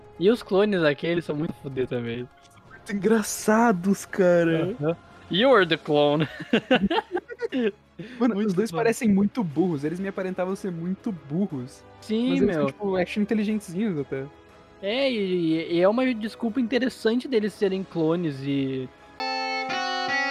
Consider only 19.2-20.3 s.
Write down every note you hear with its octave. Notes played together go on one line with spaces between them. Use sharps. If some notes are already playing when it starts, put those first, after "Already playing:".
Already playing: C4 A4
F4
F#4
C#4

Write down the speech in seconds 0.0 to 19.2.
E os clones aqueles são muito foder também. Muito engraçados, cara. You're the clone. Mano, Muito os dois bom. parecem muito burros. Eles me aparentavam ser muito burros. Sim, mas eles meu. são, tipo, action inteligentezinhos até. É, e, e é uma desculpa interessante deles serem clones e.